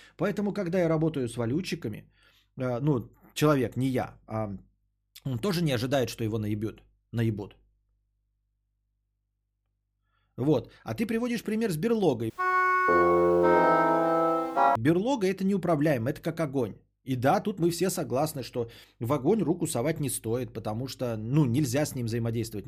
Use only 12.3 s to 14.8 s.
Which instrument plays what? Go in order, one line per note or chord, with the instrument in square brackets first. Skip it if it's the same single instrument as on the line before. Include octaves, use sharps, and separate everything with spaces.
[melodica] F#4
[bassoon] F2
[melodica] C4 D#4
[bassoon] E3
[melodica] C4
G3 A#3 C#4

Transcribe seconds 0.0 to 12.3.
Поэтому, когда я работаю с валютчиками, э, ну, человек, не я, а он тоже не ожидает, что его наебют, наебут. Вот. А ты приводишь пример с берлогой.